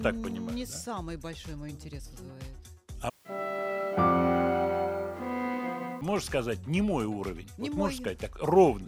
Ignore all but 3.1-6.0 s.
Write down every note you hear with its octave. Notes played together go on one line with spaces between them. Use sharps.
G3 E5
F2 C4 F#5 D6
B3 C5
F3